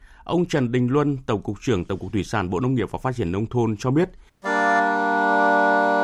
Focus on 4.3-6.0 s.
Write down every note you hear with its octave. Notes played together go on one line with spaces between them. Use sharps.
G3 A#3 D4 D5 F5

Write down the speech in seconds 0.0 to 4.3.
Ông Trần Đình Luân, Tổng cục trưởng Tổng cục Thủy sản Bộ Nông nghiệp và Phát triển nông thôn cho biết,